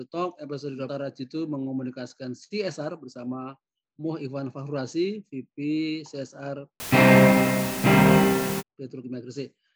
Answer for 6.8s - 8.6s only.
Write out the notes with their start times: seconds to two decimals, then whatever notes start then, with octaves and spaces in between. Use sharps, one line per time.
6.92 C3 G3 C4 D#4
7.84 C2 C3 D#3 G3